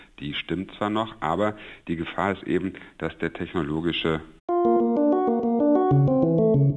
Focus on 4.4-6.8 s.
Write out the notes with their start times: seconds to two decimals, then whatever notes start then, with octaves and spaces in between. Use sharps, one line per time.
4.49 F4
4.65 A#3
4.80 A#3
4.97 D4
5.12 F#4
5.27 A#3
5.43 A#3
5.60 D4
5.75 F#4
5.91 C#3
6.08 C4
6.23 E3
6.38 A3
6.54 C#3